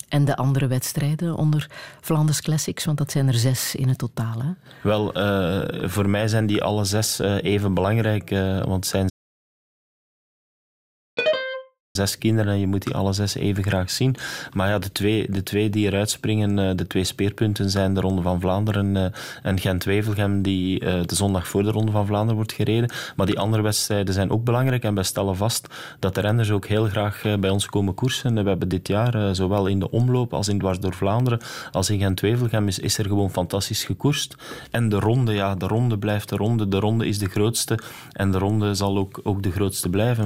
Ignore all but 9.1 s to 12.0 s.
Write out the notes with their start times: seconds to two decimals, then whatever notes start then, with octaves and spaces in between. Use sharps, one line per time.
11.19 B4
11.26 D#5
11.33 C5